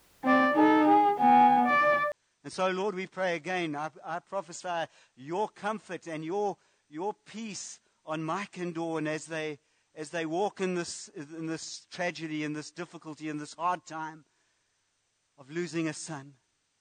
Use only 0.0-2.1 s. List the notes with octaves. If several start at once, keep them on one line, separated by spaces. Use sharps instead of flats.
C4 D5
D#4 A4
G#4
B3 G#5
D5